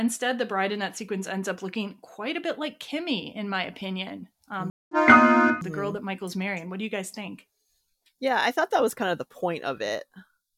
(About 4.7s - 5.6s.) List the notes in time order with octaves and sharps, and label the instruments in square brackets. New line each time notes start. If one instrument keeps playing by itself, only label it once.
[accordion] D#4 F4
[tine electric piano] A#3 B3 [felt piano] D#6 F#6 C7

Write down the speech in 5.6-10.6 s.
the girl that Michael's marrying. What do you guys think? Yeah, I thought that was kind of the point of it.